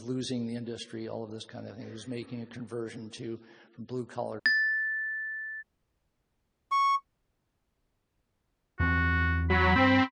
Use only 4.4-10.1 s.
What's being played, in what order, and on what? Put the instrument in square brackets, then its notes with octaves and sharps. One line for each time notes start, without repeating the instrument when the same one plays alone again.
[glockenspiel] A6
[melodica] C#6
[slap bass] E2 C4 [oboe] F#4
[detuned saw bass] F#3 [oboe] B5
[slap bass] G2 [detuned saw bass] C4